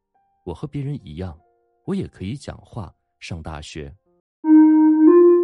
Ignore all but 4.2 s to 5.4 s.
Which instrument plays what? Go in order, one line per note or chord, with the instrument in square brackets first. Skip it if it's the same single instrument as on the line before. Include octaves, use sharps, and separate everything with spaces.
[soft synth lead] D#4
D#4
F4
F4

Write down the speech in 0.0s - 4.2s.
我和别人一样，我也可以讲话、上大学，